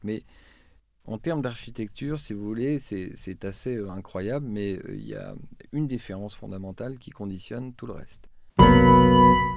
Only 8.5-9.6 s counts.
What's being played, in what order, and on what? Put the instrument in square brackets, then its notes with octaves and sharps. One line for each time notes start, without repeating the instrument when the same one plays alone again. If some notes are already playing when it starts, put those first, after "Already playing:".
[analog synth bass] F#1 [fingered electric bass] C2 [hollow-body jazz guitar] F#3 A#3 B3 [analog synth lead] B5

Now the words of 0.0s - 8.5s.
Mais en termes d'architecture, si vous voulez, c'est assez euh, incroyable, mais euh, il y a une différence fondamentale qui conditionne tout le reste.